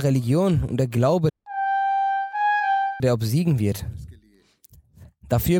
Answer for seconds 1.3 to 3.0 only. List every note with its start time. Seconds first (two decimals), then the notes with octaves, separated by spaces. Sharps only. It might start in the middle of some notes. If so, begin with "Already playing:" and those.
1.49 G5
2.34 G#5
2.61 G5